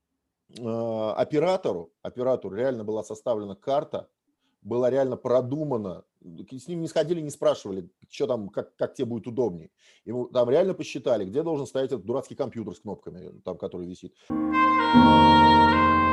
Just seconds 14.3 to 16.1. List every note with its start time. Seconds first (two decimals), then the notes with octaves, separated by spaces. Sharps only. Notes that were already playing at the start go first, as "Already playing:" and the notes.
Already playing: D#2 D#3 C4
14.53 C5
14.66 C5
14.80 A#4
14.93 F1 D#2 D#3 C4
15.67 A#4
15.73 C5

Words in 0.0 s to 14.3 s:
э, оператору, оператору реально была составлена карта, была реально продумана с ним не сходили, не спрашивали, что там, как, как тебе будет удобнее. Ему там реально посчитали, где должен стоять этот дурацкий компьютер с кнопками, там, который висит,